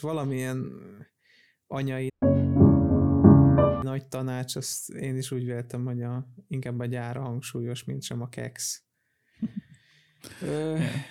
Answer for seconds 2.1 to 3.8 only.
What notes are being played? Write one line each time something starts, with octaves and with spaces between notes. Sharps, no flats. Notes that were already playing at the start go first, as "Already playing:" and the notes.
F#1 C#5
E2 C#3
F#1
E2 C#3
D5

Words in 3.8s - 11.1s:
nagy tanács, azt én is úgy véltem, hogy a, inkább a gyár hangsúlyos, mint sem a kex. Ö,